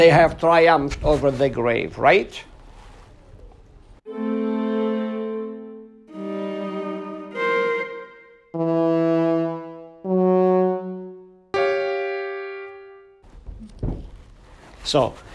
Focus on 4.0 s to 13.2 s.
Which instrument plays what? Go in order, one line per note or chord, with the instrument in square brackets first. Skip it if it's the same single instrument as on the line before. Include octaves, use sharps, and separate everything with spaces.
[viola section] A3 C4 A4
[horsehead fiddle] G3 D#4
A#4 C5
[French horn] E3
F#3
[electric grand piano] G4 C#5 F5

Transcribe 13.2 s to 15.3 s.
So,